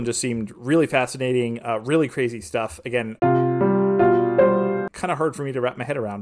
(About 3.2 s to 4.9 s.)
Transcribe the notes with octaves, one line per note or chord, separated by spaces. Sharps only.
C3 F4
G3
B2 F4
G3 C5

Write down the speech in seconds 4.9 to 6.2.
kind of hard for me to wrap my head around